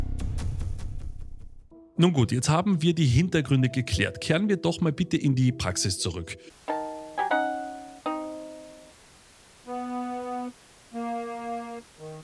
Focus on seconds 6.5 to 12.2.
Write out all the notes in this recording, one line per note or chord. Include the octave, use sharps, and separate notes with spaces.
D#3 A5
F#3 G4 G#5
C#4 D#4 F#5
C4 D#4
B3
A#3
D#3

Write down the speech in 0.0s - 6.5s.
Nun gut, jetzt haben wir die Hintergründe geklärt. Kehren wir doch mal bitte in die Praxis zurück.